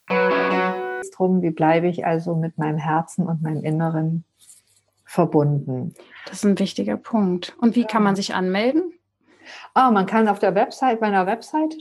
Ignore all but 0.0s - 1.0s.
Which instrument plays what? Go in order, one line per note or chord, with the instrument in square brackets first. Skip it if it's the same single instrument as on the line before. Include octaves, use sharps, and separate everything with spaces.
[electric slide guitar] F#3 [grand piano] B4
[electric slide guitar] C#4 F#4 C#5 E5
[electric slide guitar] F#3 [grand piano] F#4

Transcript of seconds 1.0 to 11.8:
es darum, wie bleibe ich also mit meinem Herzen und meinem Inneren verbunden. Das ist ein wichtiger Punkt. Und wie kann man sich anmelden? Ah, man kann auf der Website meiner Webseite